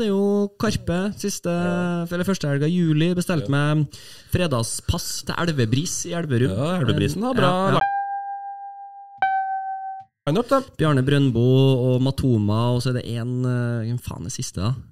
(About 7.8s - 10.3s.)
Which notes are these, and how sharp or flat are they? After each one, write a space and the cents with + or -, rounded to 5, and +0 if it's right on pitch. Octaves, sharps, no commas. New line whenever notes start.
G5 +30
G5 -30